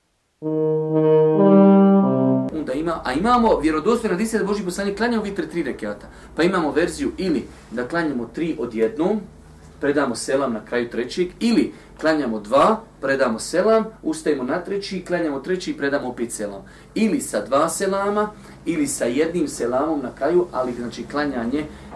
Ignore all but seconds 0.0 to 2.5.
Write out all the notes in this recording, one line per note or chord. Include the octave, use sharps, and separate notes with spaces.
D#3
D#3
G3
C3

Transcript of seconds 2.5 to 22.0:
Onda ima, a imamo vjerodostojno hadise da Boži poslanik klanja u vitre tri rekiata. Pa imamo verziju ili da klanjamo tri odjednom, predamo selam na kraju trećeg, ili klanjamo dva, predamo selam, ustajemo na treći, klanjamo treći i predamo opet selam. Ili sa dva selama, ili sa jednim selamom na kraju, ali znači klanjanje